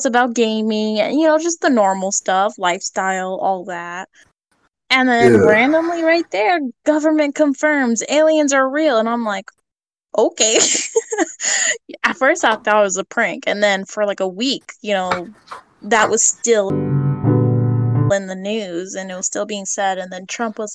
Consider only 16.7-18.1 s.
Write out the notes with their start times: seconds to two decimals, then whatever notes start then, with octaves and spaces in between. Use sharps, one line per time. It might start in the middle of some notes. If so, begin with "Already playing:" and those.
Already playing: G2 D3 F#3 B3
16.89 C#3
17.23 G2 A#2 D3 F#3 B3
17.95 D3